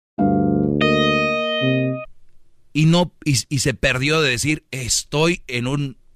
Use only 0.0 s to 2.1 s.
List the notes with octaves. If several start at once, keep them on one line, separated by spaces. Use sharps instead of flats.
D2 G2 F5
A#3 D#5
C3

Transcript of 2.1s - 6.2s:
y no y, se perdió de decir estoy en un